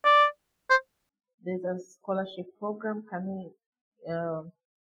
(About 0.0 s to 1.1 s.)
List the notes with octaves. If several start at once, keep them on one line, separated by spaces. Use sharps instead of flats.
D5
C5